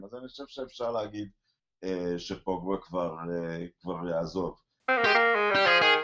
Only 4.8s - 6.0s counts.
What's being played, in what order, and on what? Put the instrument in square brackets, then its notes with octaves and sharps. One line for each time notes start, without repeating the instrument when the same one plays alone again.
[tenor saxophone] C4
A#3
[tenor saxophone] G#3 [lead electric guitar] G4
[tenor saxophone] A#3
G#3
G3
[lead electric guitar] G4
[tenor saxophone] F3 [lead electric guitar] G#4
[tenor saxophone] D#3 [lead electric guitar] G#4